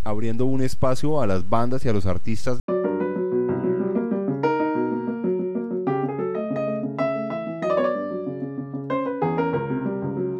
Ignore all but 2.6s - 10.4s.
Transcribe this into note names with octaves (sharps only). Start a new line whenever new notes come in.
F#3 D5
G2 A#4
F#3 B4
F#3
B2
C2
F#3
G3
A#3
G3
C#3
D#4 A#4
D#4
B2
A#3
A#3
F#3
F#3
A#3
F#3
C#3 G4
C#3
G#4
F#3 A4
A3 D#5
C#3
D#5
A3
C#3
C#3 E5
A3
E3 E5
E3
F#3 D#5
D5
B3 C#5
D5
G2
F#3
C#3
C#3
C#3
C#3
C#4 C5
C#4 B4
E2 G#4
C#4 A#4
C#2 A#4
C3
G3
C#2
F#3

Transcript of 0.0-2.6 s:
abriendo un espacio a las bandas y a los artistas